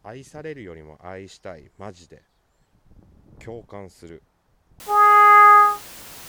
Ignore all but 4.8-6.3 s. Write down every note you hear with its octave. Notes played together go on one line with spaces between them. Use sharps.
G#4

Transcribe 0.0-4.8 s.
愛されるよりも愛したい。マジで。共感する。